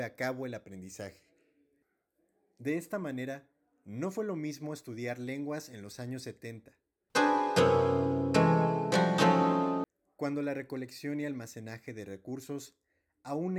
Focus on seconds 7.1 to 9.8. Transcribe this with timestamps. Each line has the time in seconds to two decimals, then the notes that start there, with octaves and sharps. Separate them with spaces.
7.15 D4 F#4 G#4 B4 C5
7.56 F#2 C3 B3 C#4 E4
8.34 E3 G#3 A3
8.92 F3 G3 F#4
9.18 F3 F#3 A3 C4 C#4 D#4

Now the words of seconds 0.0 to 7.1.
a cabo el aprendizaje. De esta manera, no fue lo mismo estudiar lenguas en los años 70,